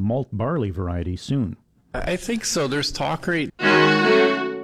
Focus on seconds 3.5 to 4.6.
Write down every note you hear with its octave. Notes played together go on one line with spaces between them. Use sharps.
D#3 G#3 C#4 F#4
F#3 A3 C#4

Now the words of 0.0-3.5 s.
malt barley variety soon. I think so. There's talk right